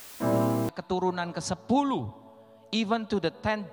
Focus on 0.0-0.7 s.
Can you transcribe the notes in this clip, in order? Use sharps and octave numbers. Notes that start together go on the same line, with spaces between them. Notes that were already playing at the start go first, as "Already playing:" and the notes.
A#2 G3 C4 E4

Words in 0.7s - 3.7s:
keturunan ke-10, even to the 10th